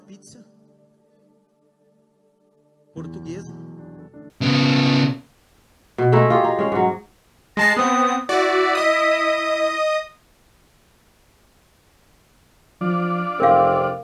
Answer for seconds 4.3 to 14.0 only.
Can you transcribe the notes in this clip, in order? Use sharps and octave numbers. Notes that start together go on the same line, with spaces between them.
C#3 B3
B2
G#3 A3 D#4 E4
F4 G4 G#4
D#4
G#3 C#4 F5
G#2 F#3
G#3 A5 A#6 C7
B3 C4 D#6
E4 F#4 D5
D#5 D#6
F3 D4 F4 D5
F1 C4 A#4 F5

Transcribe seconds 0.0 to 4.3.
pizza, portuguesa